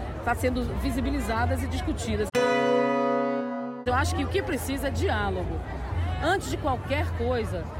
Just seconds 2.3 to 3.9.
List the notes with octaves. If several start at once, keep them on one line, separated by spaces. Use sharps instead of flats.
C#3 B3 B4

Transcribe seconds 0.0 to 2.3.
estar sendo visibilizadas e discutidas.